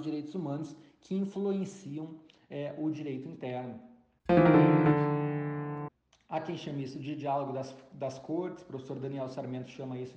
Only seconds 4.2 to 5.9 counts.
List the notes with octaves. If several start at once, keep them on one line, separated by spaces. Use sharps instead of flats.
F3
E3
D#3
D3
D3